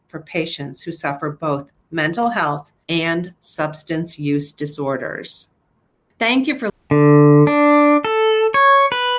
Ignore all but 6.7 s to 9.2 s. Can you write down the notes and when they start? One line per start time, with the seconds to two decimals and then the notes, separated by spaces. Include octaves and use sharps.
6.91 D3
7.47 D4
8.05 A4
8.54 C#5
8.92 B4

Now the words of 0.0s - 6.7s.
for patients who suffer both mental health and substance use disorders. Thank you for